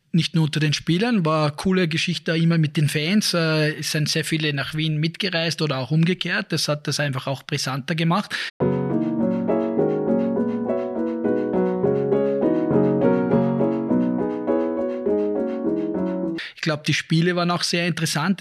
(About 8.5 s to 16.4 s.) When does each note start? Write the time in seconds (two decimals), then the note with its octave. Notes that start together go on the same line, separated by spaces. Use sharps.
8.60 C#3 F#3 B3
8.90 E3 A#3 D#4
9.18 A#2 F#3 C#4
9.48 A#3 E4 G#4 C#5 E5
9.77 D#3 G#3 C#4 F#4 A#4
10.06 A#2 F#3 A#3 C#4 G#4
10.36 A#2 G#3 B3
10.65 B3 F#4 C#5 E5
10.95 A#3 E4 B4
11.24 B2 G#3 D#4 F#4 B4
11.53 F#3 B3 F#4 B4
11.83 C#3 G#3 C#4 F#4
12.12 G#3 C#4 G#4 C#5
12.41 E3 B3 D#4 F#4
12.70 C#3 F#3 A#3 D#4 G#4
13.01 B2 F#3 C#4 F#4 A#4
13.30 C#3 F#3 A#3 C#4 G#4
13.59 A#3 C#4 E4 G#4 C#5
13.88 B2 F#3 B3 D#4
14.18 B3 D#4 G#4
14.47 B3 E4 G#4 C#5
14.77 B3 F#4 C#5
15.06 G#3 D#4 G#4
15.35 A#3 C#4 F#4
15.64 E3 G#3 D#4
15.94 F#3 C#4 E4
16.23 E3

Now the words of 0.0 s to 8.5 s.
nicht nur unter den Spielern, war eine coole Geschichte immer mit den Fans. Äh, es sind sehr viele nach Wien mitgereist oder auch umgekehrt. Das hat das einfach auch brisanter gemacht.